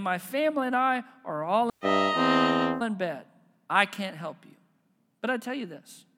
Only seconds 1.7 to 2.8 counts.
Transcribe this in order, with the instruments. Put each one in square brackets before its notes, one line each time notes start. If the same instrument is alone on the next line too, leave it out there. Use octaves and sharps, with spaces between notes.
[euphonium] G2 [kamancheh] D#5 A#5 [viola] E5
[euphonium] E2 [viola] C4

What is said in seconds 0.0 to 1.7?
my family and I are all